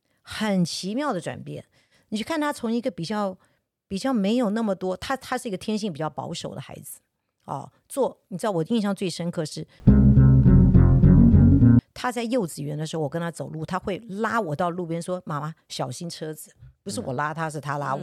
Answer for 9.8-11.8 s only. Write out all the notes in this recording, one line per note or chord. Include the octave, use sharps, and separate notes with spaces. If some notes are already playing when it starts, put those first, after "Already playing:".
C2 C3 G#3
C2 C3
F#1 F2 C3 F#3
F#1 F2 C3 F3
F1 F2 C#3 F#3
A#3
F1 F2 C#3 G#3
A#3
C#4
A#2 C4